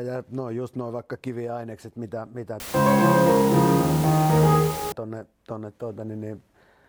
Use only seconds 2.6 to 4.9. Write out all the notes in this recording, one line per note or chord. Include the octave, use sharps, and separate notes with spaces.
C#2 C5
C#5
C#3 F3 C5
C#2 A#4
C#3 F3
D#2
D#3
D#2 A#4
G#4